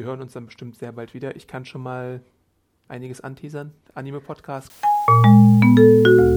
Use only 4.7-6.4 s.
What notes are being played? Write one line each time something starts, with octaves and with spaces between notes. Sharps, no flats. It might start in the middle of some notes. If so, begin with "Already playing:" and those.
G#5
A#2
G#3
B3
A4
F#4
D2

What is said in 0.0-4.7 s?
hören uns dann bestimmt sehr bald wieder. Ich kann schon mal einiges anteasern. Anime-Podcasts